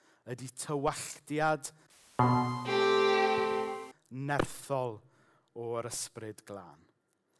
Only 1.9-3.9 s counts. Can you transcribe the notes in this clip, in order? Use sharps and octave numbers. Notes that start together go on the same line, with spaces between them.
B2 C6
A3 C4 G4 C6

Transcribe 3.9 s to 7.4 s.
nerthol o'r ysbryd glân.